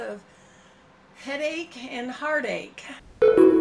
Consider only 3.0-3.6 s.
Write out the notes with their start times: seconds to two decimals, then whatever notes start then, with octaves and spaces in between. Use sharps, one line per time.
3.22 A4 B4
3.38 E4 F#4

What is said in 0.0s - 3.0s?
of headache and heartache